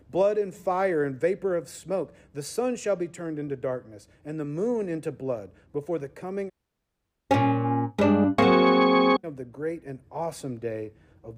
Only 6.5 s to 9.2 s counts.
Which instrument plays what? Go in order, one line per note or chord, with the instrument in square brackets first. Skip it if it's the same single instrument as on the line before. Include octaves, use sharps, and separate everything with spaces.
[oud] A#2 C#4
[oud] G2 D4 [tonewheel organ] G#3
[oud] F#3 A#3 [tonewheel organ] C4 G#4 C#6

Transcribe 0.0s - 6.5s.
blood and fire and vapor of smoke. The sun shall be turned into darkness and the moon into blood before the coming